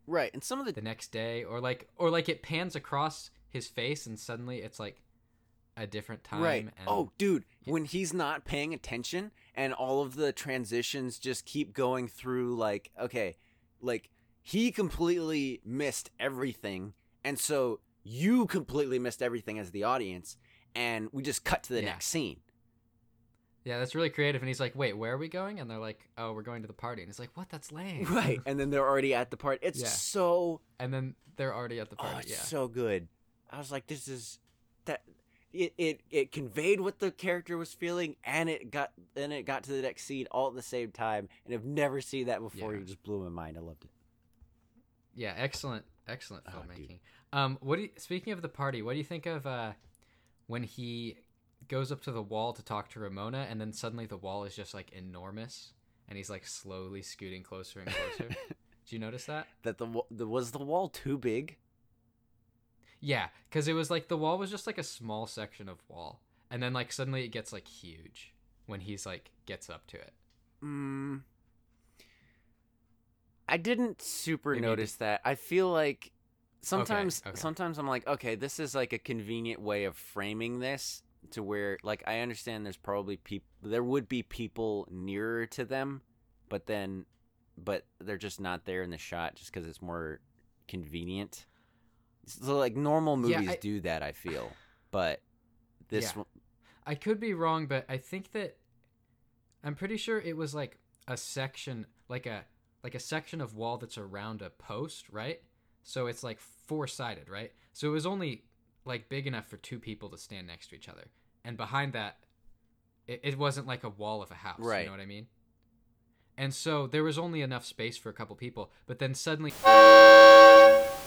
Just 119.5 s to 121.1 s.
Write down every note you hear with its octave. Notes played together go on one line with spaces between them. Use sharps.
C#5 G5